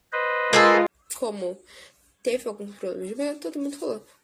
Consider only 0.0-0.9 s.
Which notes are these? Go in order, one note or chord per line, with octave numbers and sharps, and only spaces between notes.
B4 C5 D#5
G#3 A#3 F4 G#4 A4